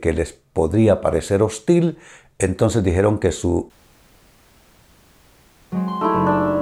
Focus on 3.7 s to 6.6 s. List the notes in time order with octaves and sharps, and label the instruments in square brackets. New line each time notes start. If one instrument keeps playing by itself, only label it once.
[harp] F#3 G#3 C4
C6
[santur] A3 E4 [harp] D#4 G4 G#4
[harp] F#1
[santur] D4 E6